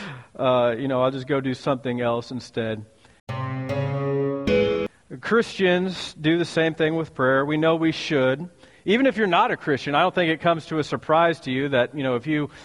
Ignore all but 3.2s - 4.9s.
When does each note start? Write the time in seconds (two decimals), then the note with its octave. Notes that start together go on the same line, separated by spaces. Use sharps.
3.29 C3
3.69 C#3
4.47 E3 G#3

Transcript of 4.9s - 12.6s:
Christians do the same thing with prayer. We know we should. Even if you're not a Christian, I don't think it comes to a surprise to you that, you know, if you